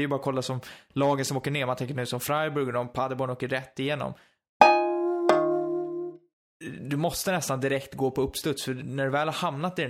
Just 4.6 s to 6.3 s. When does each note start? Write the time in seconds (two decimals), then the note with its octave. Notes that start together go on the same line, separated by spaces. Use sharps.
4.61 D#4 F4 G#5
5.29 D#3